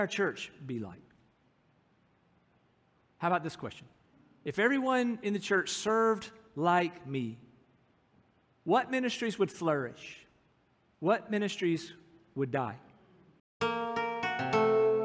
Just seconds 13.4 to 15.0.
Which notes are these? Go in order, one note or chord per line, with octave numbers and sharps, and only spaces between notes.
A#3
A#4
F#4
C3
A3